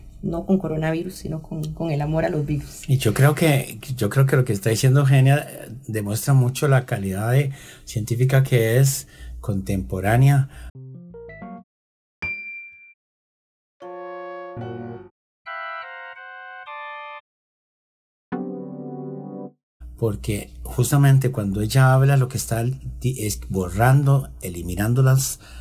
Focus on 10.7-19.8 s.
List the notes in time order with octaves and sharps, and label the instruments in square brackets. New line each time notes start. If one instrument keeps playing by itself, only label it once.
[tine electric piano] C3
F3
A#1 A#4
G#1 E5 B6
F#3 G3 A#3 F5 C#6
[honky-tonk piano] D7
[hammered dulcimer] F3 [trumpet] C#5
[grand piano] G1 F#4 [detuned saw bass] A#2
[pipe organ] E5 F5 G5 B5 E6 F#6
C5 F5 F#5 A#5
C5 F#5
D5 A5 C6 D6 D#6
[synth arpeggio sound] D3 F#3 G3 B3 C4 F#4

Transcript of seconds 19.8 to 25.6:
porque justamente cuando ella habla lo que está es borrando, eliminando las,